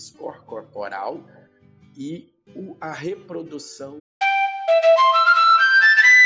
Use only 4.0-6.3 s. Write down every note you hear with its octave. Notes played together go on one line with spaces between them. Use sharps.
G5
E5
E5
C6
E6
F6
E6
G6
A6
A6
B6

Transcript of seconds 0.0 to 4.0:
score corporal, e o, a reprodução